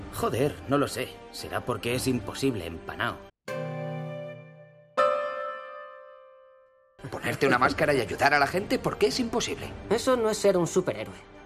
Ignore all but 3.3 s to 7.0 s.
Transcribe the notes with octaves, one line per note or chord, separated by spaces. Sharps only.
B2 D#3 C5 D5
C5 D5 D#6 E6 A6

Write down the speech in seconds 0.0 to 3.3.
Joder, no lo sé. Será porque es imposible, empanao.